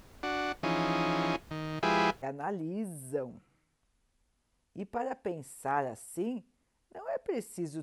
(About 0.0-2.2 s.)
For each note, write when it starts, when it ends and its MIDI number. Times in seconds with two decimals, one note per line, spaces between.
0.23 0.52 62
0.23 0.52 66
0.63 1.36 52
0.63 1.36 53
0.63 1.36 61
0.63 1.36 63
0.63 1.36 68
1.51 1.79 51
1.83 2.10 53
1.83 2.10 56
1.83 2.10 64
1.83 2.10 67
1.83 2.10 68
1.83 2.10 71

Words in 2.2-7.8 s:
analisam. E para pensar assim, não é preciso